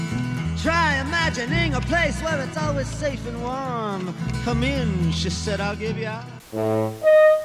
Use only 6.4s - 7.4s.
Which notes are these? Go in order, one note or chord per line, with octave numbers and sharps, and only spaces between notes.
A2
D#5